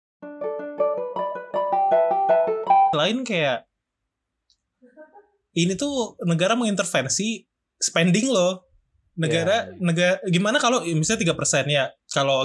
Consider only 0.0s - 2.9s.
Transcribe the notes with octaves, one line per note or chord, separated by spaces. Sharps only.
D4
A4 D5
D4
A4 D5
B4
D5 B5
B4
D5 B5
G4
B4 E5 A5
G4
B4 E5 A5
A4
G5 B5